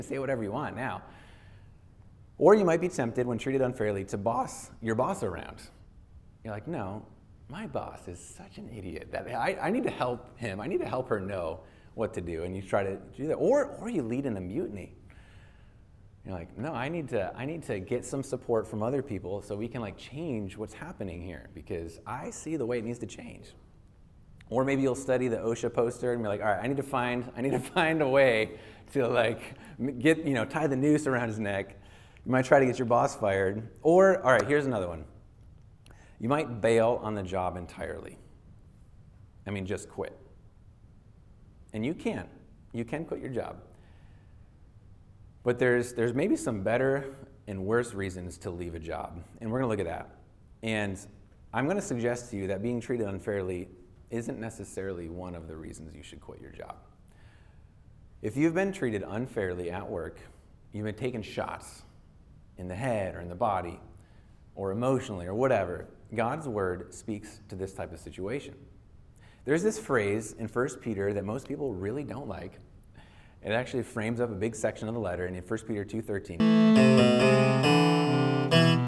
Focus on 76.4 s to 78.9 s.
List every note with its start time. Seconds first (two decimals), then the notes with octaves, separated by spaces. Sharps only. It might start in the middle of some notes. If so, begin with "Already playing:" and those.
Already playing: E3 A3
76.76 C3
76.98 B2
77.19 C3 G#3
77.63 D3 E3
78.08 C3
78.52 B2 E3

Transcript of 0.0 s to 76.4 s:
say whatever you want now. Or you might be tempted, when treated unfairly, to boss your boss around. You're like, no, my boss is such an idiot that I, I need to help him. I need to help her know what to do. And you try to do that. Or, or you lead in a mutiny. You're like, no, I need to, I need to get some support from other people so we can like change what's happening here because I see the way it needs to change. Or maybe you'll study the OSHA poster and be like, all right, I need to find, I need to find a way to like get, you know, tie the noose around his neck. You might try to get your boss fired. Or, all right, here's another one. You might bail on the job entirely. I mean, just quit. And you can. You can quit your job. But there's, there's maybe some better and worse reasons to leave a job. And we're going to look at that. And I'm going to suggest to you that being treated unfairly isn't necessarily one of the reasons you should quit your job. If you've been treated unfairly at work, you've been taken shots in the head or in the body or emotionally or whatever, God's word speaks to this type of situation. There's this phrase in 1 Peter that most people really don't like, it actually frames up a big section of the letter, and in 1 Peter 2.13